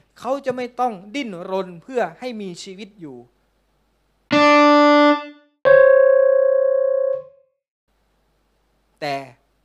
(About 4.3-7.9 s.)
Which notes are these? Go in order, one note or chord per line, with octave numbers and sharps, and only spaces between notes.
D4
C5 C#5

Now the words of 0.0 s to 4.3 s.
เขาจะไม่ต้องดิ้นรนเพื่อให้มีชีวิตอยู่